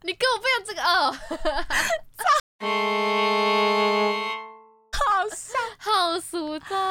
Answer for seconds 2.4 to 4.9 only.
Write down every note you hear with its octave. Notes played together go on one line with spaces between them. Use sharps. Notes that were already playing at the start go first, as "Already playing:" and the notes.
G#3 A3 C6